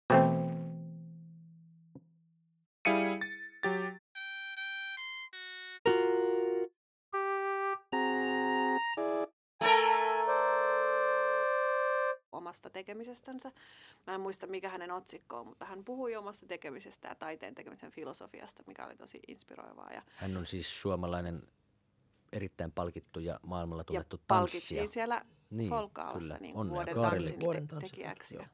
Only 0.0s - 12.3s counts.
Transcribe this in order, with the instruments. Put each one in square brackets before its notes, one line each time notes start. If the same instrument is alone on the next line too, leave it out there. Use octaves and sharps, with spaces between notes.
[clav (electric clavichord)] B2 A3 C4 [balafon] E3 C5 G5
[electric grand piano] G3 E4 G#4 F5 C#7 D#7
A6
F#3 G4 A6
[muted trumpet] G5
G5
C6
F#4
[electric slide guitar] F4 F#4 A#4
[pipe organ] G4
[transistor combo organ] C4 F#4 G#4 [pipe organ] A#5
[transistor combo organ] E4 G#4 D5
[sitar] A3 A4 A#4 [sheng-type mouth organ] G#5
[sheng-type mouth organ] C5 D5